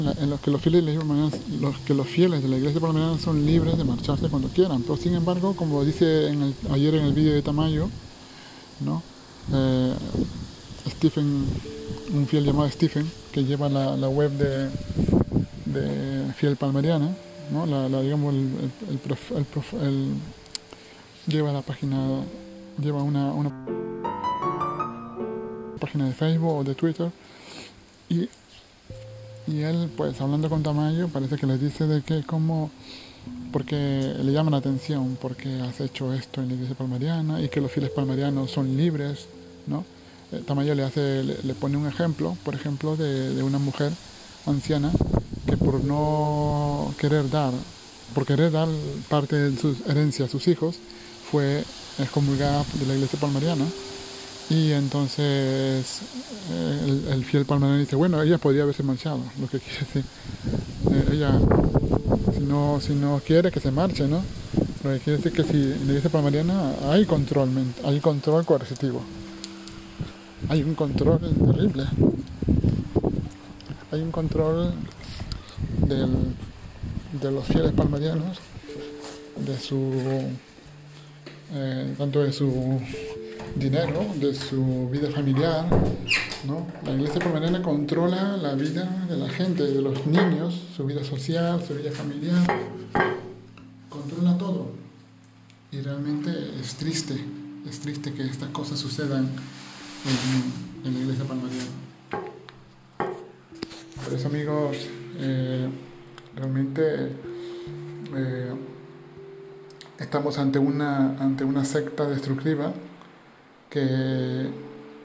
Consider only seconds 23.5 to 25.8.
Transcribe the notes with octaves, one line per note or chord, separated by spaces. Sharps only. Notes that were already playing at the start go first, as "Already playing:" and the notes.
Already playing: C3
F3 A3
G2 A#5
B5
D3 F3 C#6
D6
A#2 D#6
F#3 A3